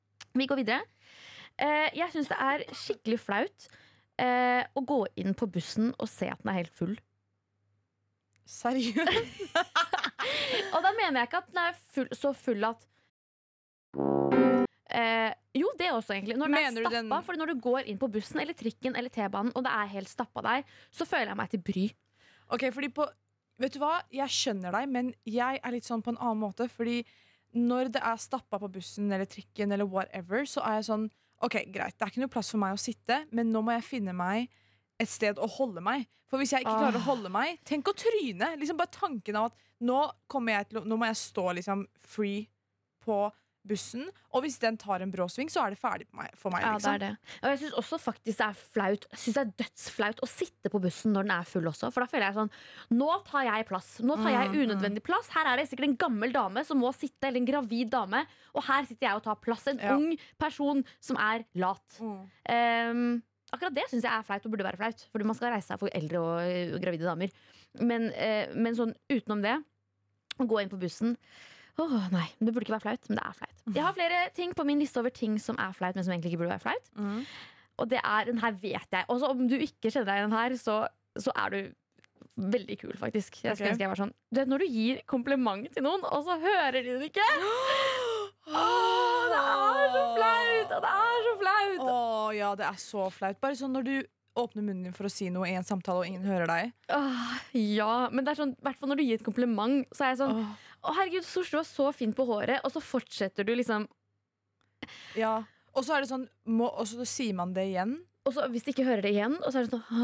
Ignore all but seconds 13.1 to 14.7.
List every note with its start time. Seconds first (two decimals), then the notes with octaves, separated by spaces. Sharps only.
13.96 C#2
14.32 G3 B3 C4